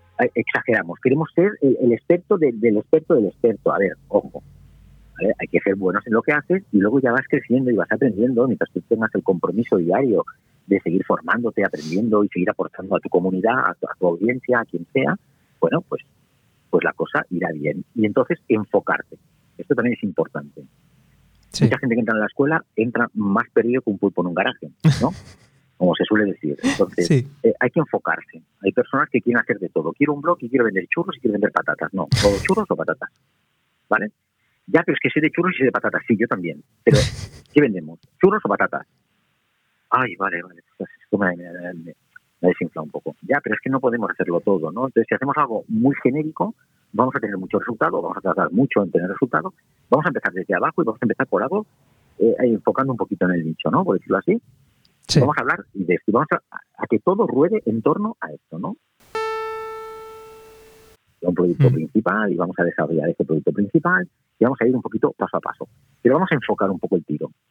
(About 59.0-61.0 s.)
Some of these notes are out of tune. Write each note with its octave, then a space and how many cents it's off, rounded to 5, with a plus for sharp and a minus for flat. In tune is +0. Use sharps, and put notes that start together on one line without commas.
A4 +5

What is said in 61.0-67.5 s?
Un producto mm. principal y vamos a desarrollar este producto principal y vamos a ir un poquito paso a paso. Pero vamos a enfocar un poco el tiro.